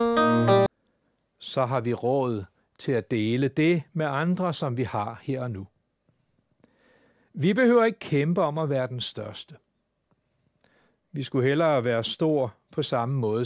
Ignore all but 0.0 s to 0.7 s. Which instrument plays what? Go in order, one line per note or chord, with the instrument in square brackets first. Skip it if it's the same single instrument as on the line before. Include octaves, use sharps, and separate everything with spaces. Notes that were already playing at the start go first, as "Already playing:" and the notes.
Already playing: [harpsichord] A#3
[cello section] A#2 [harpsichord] D#4
[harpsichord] G3